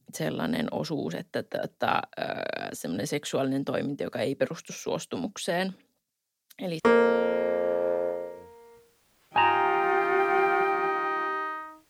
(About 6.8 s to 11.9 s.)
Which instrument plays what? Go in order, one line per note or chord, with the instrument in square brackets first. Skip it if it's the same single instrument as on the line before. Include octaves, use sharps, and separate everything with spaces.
[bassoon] F2 [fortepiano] A#3
[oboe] D#4 [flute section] F4 G5 [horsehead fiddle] G4 [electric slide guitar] G#5 A#5